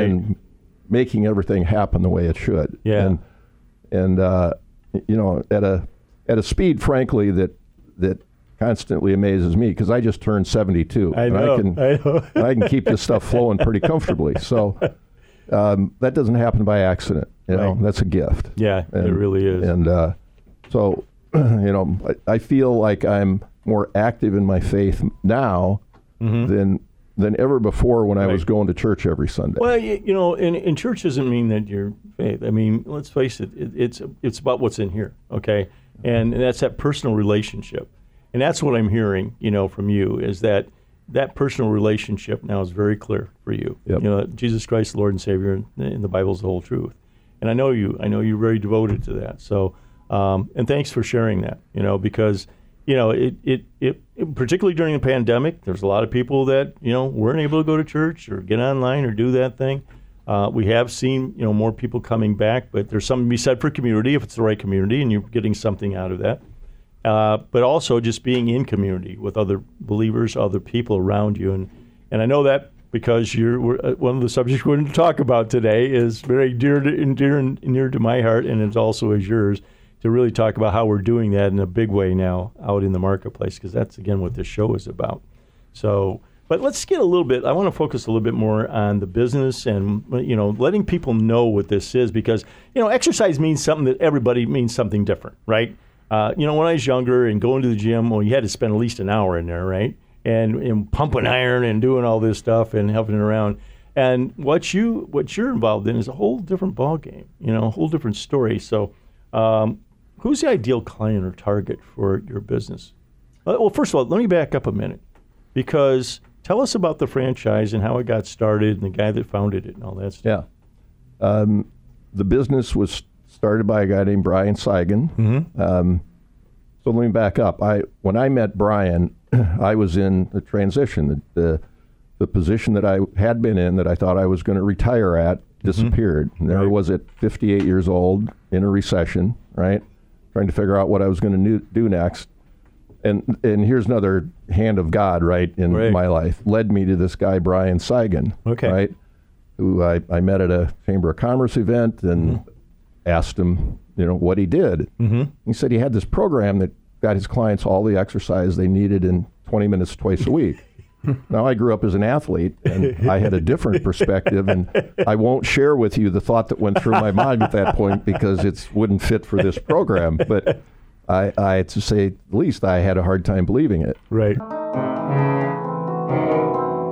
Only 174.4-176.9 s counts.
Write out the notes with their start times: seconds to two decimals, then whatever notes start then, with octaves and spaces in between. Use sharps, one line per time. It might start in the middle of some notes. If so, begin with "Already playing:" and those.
Already playing: A3
174.50 D#4
174.73 A2 C3
174.96 E3
175.07 C#3
175.19 A3
175.41 E3
175.64 C4
175.87 F#4
176.09 F#2 C3 D#3
176.31 E3
176.54 C4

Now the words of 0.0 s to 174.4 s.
and making everything happen the way it should. Yeah. And and uh, you know at a at a speed, frankly, that that constantly amazes me because I just turned 72 I and know. I can I know. and I can keep this stuff flowing pretty comfortably. So um, that doesn't happen by accident. You know, Right. that's a gift. Yeah, it really is. And uh, so, you know, I, I feel like I'm more active in my faith now than than ever before when I was. Going to church every Sunday. Well, you, you know, and, and church doesn't mean that you're faith. I mean, let's face it, it, it's it's about what's in here, okay? And, that's that personal relationship, and that's what I'm hearing, you know, from you is that that personal relationship now is very clear for you. Yep. You know, Jesus Christ, Lord and Savior, and, and the Bible's the whole truth. And I know you. I know you're very devoted to that. So, um, and thanks for sharing that. You know, because you know, it, it, it, particularly during the pandemic, there's a lot of people that, you know, weren't able to go to church or get online or do that thing. Uh, we have seen, you know, more people coming back, but there's something to be said for community if it's the right community and you're getting something out of that. Uh, but also just being in community with other believers, other people around you. And, and I know that because you're uh, one of the subjects we're going to talk about today is very dear to, dear and near to my heart, and it also is yours to really talk about how we're doing that in a big way now out in the marketplace because that's again what this show is about. So, but let's get a little bit. I want to focus a little bit more on the business and you know letting people know what this is because you know exercise means something that everybody means something different, right? Uh, you know, when I was younger and going to the gym, well, you had to spend at least an hour in there, right? And, and pumping iron and doing all this stuff and helping it around. And what you what you're involved in is a whole different ball game, you know, a whole different story. So, um, who's the ideal client or target for your business? Uh, Well, first of all, let me back up a minute because tell us about the franchise and how it got started and the guy that founded it and all that stuff. Yeah. Um, the business was started by a guy named Brian Cygan. Mm-hmm. Um, so let me back up. I when I met Brian, I was in the transition. The, the the position that I had been in that I thought I was going to retire at disappeared. There I Mm-hmm. Right. was at 58 years old in a recession, right? Trying to figure out what I was going to do next. And and here's another hand of God, right, in Right. my life, led me to this guy Brian Cygan, Okay. right, who I, I met at a Chamber of Commerce event and asked him, you know, what he did. Mm-hmm. He said he had this program that got his clients all the exercise they needed in 20 minutes twice a week. Now, I grew up as an athlete and I had a different perspective, and I won't share with you the thought that went through my mind at that point because it wouldn't fit for this program. But I, I, to say the least, I had a hard time believing it. Right.